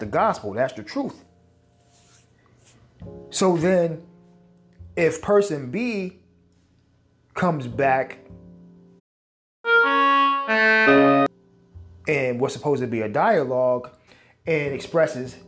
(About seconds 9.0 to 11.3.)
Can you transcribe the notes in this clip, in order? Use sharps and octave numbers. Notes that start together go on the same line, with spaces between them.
A#4
C#4
A3
C#3 D#5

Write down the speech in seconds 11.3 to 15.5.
and what's supposed to be a dialogue and expresses